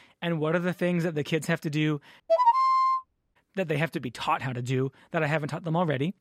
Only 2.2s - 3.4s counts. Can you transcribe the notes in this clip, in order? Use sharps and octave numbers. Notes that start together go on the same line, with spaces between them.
E5
B5
A#5
C6